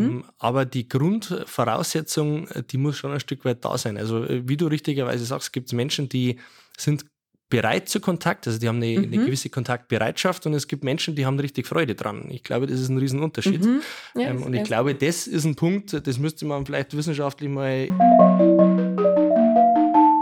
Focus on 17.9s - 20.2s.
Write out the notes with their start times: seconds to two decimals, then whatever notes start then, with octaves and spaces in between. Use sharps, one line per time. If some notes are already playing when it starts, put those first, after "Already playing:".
Already playing: F#3
18.00 B3 F5
18.12 E5
18.19 F#3 D#5
18.39 E4 D5
18.59 F#3 D#5
18.78 B4
18.98 G#4
19.04 D5
19.16 D#4
19.31 E5
19.36 A#3
19.56 B4 F5
19.76 D#4
19.94 D#4 A5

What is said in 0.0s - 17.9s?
ähm, aber die Grundvoraussetzung, die muss schon ein Stück weit da sein. Also äh, wie du richtigerweise sagst, gibt es Menschen, die sind bereit zu Kontakt, also die haben eine, mhm. eine, gewisse Kontaktbereitschaft und es gibt Menschen, die haben richtig Freude dran. Ich glaube, das ist ein Riesenunterschied. Mhm. Ja, ähm, und ich glaube, das ist ein Punkt, das müsste man vielleicht wissenschaftlich mal